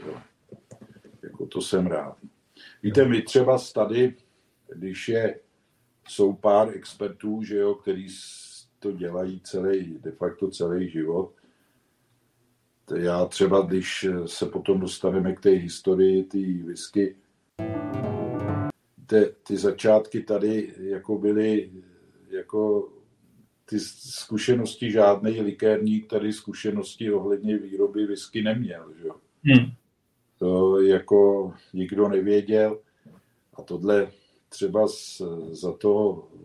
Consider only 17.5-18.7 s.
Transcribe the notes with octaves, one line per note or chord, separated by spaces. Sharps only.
A2 E3
D4
A2 C3
B2 G#3
E3
D4
G#2
A2 D3